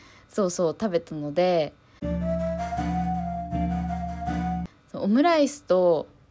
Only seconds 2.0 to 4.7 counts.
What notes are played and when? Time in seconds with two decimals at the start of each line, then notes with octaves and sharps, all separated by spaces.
2.02 D2 C3 F3 A#3 D4 D5
2.21 E5
2.40 E5
2.58 F5
2.77 D2 C3 F3 A#3 D4 F#5
3.14 F#5
3.19 F5
3.51 D2 C3 F3 A#3 D4 F5
3.70 F#5
3.89 F5
4.08 F5
4.26 D2 C3 F3 A#3 D4 F#5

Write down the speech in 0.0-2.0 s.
そうそう食べたので